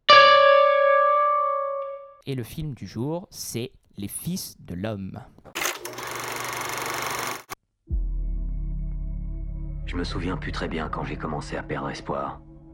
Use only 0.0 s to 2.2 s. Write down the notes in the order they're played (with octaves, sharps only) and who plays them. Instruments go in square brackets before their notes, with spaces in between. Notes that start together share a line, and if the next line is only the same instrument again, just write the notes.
[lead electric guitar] C#5 D5